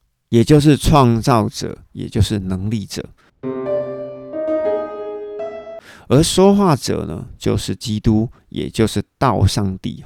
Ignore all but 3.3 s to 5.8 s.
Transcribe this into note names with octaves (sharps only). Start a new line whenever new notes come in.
C3
D5
D#4
D#4
G#4
E5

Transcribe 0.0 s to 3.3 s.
也就是创造者，也就是能力者；